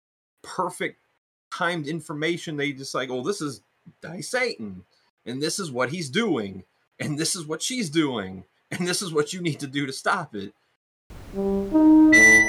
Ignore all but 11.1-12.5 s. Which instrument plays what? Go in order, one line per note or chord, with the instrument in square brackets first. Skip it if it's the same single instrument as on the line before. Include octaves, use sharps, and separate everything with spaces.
[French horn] G3
D#4
[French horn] A2 [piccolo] B6